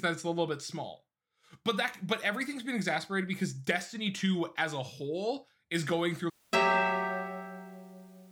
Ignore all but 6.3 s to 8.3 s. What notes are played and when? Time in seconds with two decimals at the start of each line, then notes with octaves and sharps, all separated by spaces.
6.53 F#3 G4 E5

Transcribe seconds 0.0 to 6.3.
that it's a little bit small. But that but everything's been exasperated because Destiny 2 as a whole is going through